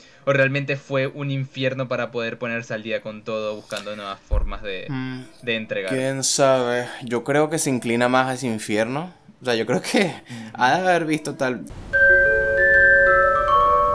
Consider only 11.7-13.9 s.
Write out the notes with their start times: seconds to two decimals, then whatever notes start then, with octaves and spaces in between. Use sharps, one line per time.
11.93 C#5 G6
12.09 F#4
12.25 A4
12.42 C#5
12.57 F#4 A6
12.74 F#4 G6
12.90 C#5
13.06 F#4 E6
13.22 D5 E6
13.35 D5 D6
13.48 C#6
13.55 B4
13.60 D6
13.71 D5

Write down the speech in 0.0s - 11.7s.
o realmente fue un infierno para poder ponerse al día con todo buscando nuevas formas de, Mm, de entregar. ¿Quién sabe? Yo creo que se inclina más a ese infierno. O sea, yo creo que ha de haber visto tal.